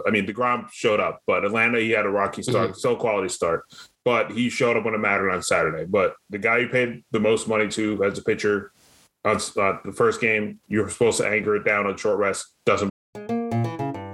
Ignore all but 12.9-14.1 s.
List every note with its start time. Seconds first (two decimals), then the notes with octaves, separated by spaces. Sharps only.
13.15 G#3
13.29 A#3
13.51 A#2
13.64 E3
13.79 C#3
13.94 G2